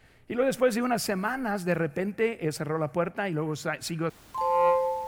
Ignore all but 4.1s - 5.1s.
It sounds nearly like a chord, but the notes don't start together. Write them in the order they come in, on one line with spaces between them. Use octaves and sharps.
C6 A5 C5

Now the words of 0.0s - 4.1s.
Y luego después de unas semanas, de repente cerró la puerta y luego siguió a